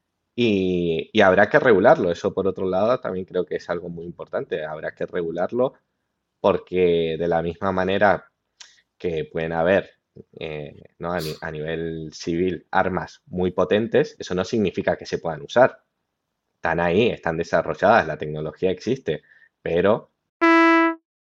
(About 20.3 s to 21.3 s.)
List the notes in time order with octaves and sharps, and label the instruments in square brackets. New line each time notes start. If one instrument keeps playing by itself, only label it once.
[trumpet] E4